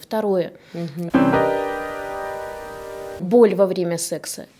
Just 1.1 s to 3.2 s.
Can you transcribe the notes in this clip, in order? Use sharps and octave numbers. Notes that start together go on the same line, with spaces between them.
C3 E3 G3 C4 C#4
D4 G4 A#4 B4 D5 D#5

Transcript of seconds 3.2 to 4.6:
боль во время секса.